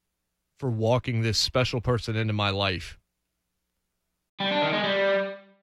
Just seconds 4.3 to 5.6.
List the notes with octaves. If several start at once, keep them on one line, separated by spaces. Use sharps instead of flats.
G3
D4
D#3
G#3
G3